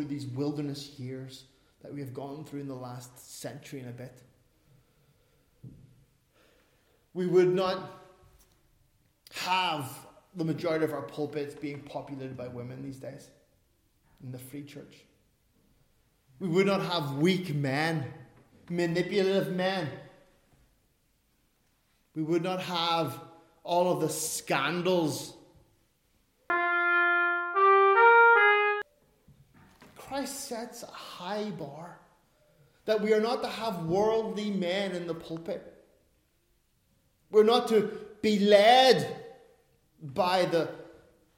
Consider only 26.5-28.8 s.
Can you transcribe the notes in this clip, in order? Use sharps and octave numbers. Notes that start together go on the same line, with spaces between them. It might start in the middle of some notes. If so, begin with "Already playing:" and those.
Already playing: F4
G4
A#4
G#4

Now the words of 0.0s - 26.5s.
these wilderness years that we have gone through in the last century and a bit. We would not have the majority of our pulpits being populated by women these days in the free church. We would not have weak men, manipulative men. We would not have all of the scandals.